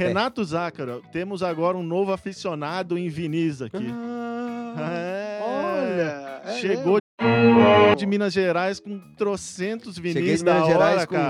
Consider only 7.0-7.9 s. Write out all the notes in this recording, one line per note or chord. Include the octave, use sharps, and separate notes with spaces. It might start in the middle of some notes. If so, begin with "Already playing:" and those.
A#2 A#3
G#2 G#3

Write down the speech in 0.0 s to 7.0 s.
Renato Zácaro, temos agora um novo aficionado em vinis aqui. Ah, É. Olha, é Chegou mesmo.